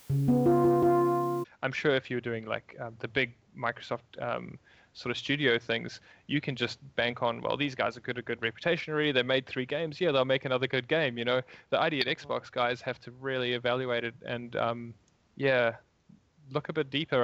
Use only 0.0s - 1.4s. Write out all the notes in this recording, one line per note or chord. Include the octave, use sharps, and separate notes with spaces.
C#3
B3
F4
F4
F4